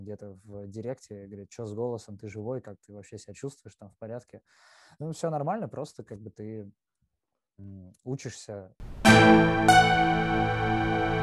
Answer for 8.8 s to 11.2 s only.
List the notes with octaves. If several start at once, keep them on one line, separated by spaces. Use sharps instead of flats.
A2 E3 A3 G5
F#5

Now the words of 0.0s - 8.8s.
где-то в директе, говорят, что с голосом, ты живой, как ты вообще себя чувствуешь, там в порядке. Ну, все нормально, просто как бы ты учишься